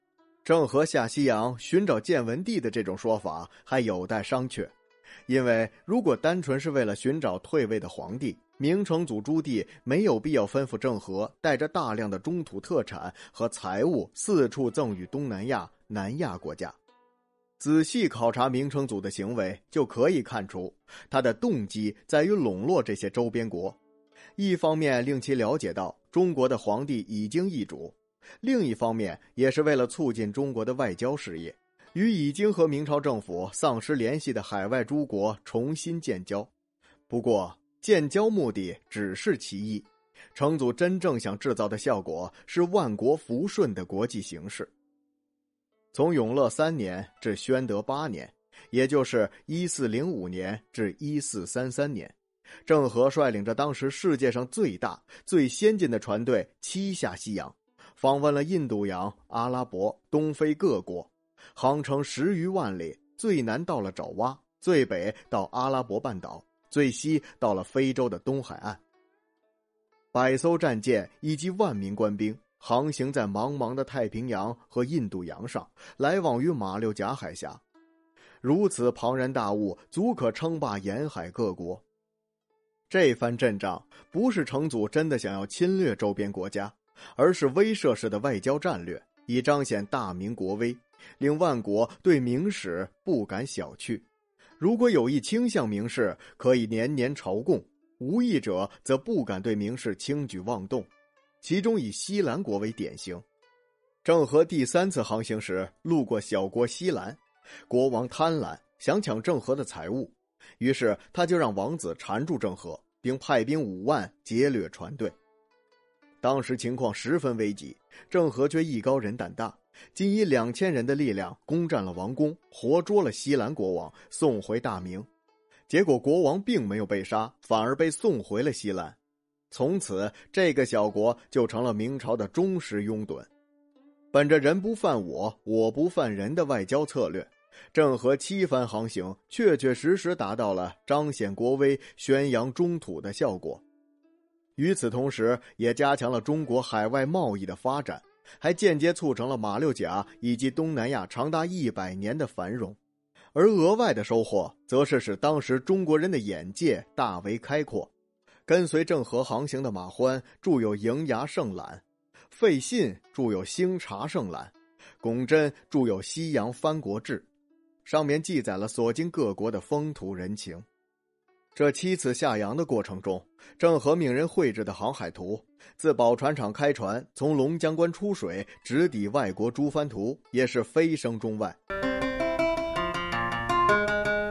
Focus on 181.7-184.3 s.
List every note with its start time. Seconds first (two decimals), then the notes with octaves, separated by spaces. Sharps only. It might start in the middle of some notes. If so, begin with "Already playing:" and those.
Already playing: G3
181.83 C4
182.01 C4
182.20 E4
182.39 E4
182.57 E4
182.76 F3
182.94 F3
183.12 A#2
183.32 A#2
183.49 F4
183.69 G#3
183.88 G#3
184.05 G#3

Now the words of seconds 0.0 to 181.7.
郑和下西洋寻找建文帝的这种说法还有待商榷，因为如果单纯是为了寻找退位的皇帝，明成祖朱棣没有必要吩咐郑和带着大量的中土特产和财物四处赠与东南亚、南亚国家。仔细考察明成祖的行为，就可以看出他的动机在于笼络这些周边国，一方面令其了解到中国的皇帝已经易主，另一方面也是为了促进中国的外交事业，与已经和明朝政府丧失联系的海外诸国重新建交。不过，建交目的只是其一，成祖真正想制造的效果是万国福顺的国际形势。从永乐三年至宣德八年，也就是一四零五年至一四三三年，郑和率领着当时世界上最大、最先进的船队七下西洋，访问了印度洋、阿拉伯、东非各国，航程十余万里，最南到了爪哇，最北到阿拉伯半岛，最西到了非洲的东海岸。百艘战舰以及万名官兵。航行在茫茫的太平洋和印度洋上，来往于马六甲海峡，如此庞然大物，足可称霸沿海各国。这番阵仗不是成祖真的想要侵略周边国家，而是威慑式的外交战略，以彰显大明国威，令万国对明史不敢小觑。如果有意倾向明氏，可以年年朝贡；无意者，则不敢对明氏轻举妄动。其中以西兰国为典型，郑和第三次航行时路过小国西兰，国王贪婪，想抢郑和的财物，于是他就让王子缠住郑和，并派兵五万劫掠船队。当时情况十分危急，郑和却艺高人胆大，仅以两千人的力量攻占了王宫，活捉了西兰国王，送回大明。结果国王并没有被杀，反而被送回了西兰。从此，这个小国就成了明朝的忠实拥趸。本着“人不犯我，我不犯人”的外交策略，郑和七番航行，确确实实达到了彰显国威、宣扬中土的效果。与此同时，也加强了中国海外贸易的发展，还间接促成了马六甲以及东南亚长达一百年的繁荣。而额外的收获，则是使当时中国人的眼界大为开阔。跟随郑和航行的马欢著有《瀛牙胜览》，费信著有《星察胜览》，龚真著有《西洋藩国志》，上面记载了所经各国的风土人情。这七次下洋的过程中，郑和命人绘制的航海图，自宝船厂开船从龙江关出水，直抵外国诸藩图，也是飞升中外，